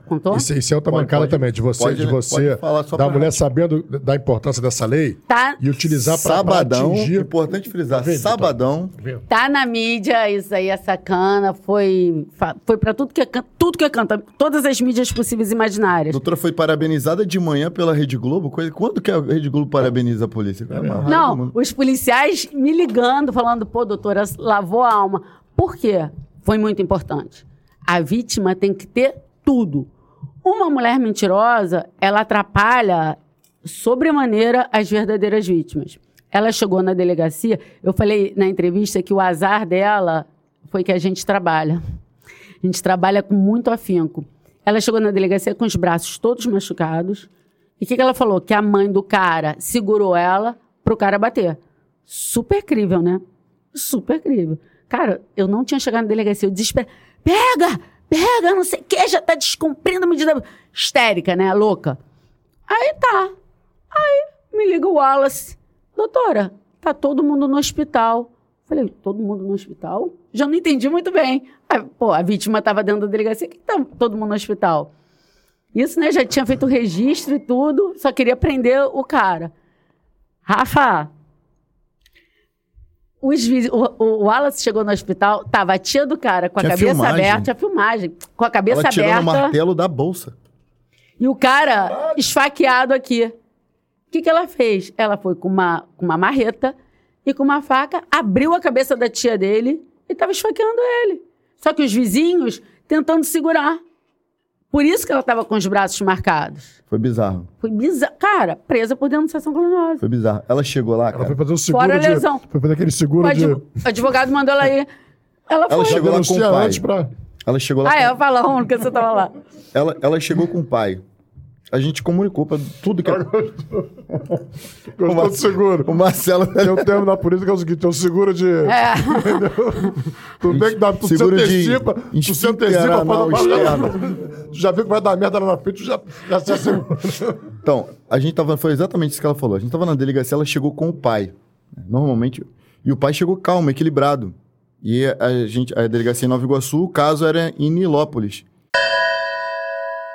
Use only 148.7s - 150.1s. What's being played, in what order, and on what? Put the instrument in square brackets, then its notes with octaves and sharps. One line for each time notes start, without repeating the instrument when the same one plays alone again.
[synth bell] C#5 E5 B5 F#6 G#6 A#6